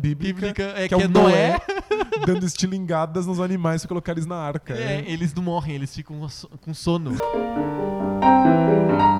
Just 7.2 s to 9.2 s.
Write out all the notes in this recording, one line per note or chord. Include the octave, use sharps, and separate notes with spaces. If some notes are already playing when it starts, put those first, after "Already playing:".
Already playing: A#4 D5
A#3
D3
G3
G2
C4 G5 A#5
E3
G3
G2
A#5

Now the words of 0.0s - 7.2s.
bíblica, Bíblica é que, que é é o Noé, Noé. dando estilingadas nos animais pra colocar eles na arca. É, É, eles não morrem, eles ficam com sono.